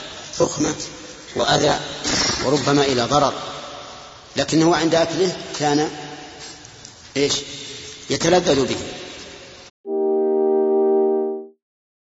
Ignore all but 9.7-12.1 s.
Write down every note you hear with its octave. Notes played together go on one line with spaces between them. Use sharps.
A#3 D#4 G4